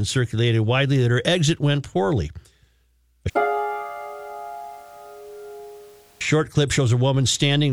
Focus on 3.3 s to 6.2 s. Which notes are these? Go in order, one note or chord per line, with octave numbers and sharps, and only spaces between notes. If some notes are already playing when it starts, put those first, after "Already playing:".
G#4 D5 F5 F#5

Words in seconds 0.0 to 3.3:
circulated widely, that her exit went poorly. A